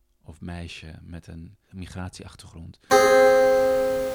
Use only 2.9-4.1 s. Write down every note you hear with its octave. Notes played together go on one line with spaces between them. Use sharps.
C4 G#4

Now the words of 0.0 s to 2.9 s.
of meisje met een migratieachtergrond.